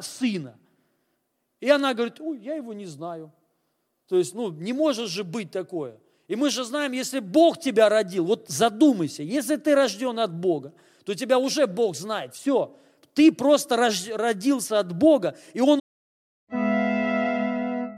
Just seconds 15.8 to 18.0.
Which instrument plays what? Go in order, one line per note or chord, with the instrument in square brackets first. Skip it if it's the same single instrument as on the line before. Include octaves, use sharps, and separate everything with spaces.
[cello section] G#3 E5 F5 [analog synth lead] B3